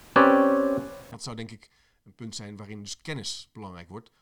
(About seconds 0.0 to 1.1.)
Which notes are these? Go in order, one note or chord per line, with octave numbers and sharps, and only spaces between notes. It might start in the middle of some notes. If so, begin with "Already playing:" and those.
C4 C#4 G4 B4 C#5 D5